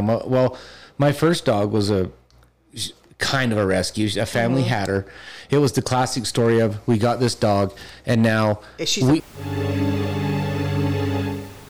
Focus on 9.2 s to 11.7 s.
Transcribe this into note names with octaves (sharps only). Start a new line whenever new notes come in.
G2 D3 C#4 G#4 A5